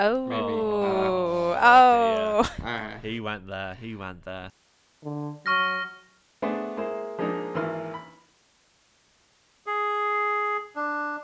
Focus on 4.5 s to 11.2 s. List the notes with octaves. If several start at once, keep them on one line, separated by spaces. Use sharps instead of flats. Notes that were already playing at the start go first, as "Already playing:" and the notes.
D3
F#3 C#6 F6 A#6
A3 B3 D4 G#4 B4 C5
G#3 A#3 E4 C5
F3 G#3 A#3 D4 D#4
G#1 E3 A#3 B4 C6 F6
B5
G#4
D4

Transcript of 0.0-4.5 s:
Oh, maybe. Uh, oh. oh. He went there. He went there.